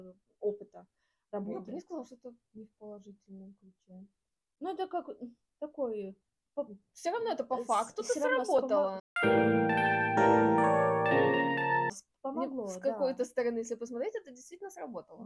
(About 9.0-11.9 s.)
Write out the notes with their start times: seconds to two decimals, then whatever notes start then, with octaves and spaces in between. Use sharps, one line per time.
9.16 F5
9.23 A2 E3 G3 A#3 G5
9.69 A5
9.77 G5
9.86 A5
10.17 A2 E3 G3 A#3 A#4
10.58 D5
10.64 C#5
11.06 A5
11.11 C#3 F3 A#3 A#5
11.34 A#5
11.57 A5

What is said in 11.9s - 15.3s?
с- Помогло, С да. какой-то стороны, если посмотреть, это действительно сработало.